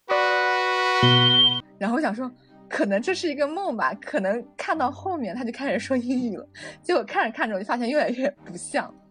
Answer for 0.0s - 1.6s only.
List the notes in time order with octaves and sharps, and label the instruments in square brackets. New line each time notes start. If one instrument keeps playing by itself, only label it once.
[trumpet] F#4 [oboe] B4 [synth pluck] D5 C6 D#6
[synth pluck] B2 [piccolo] G7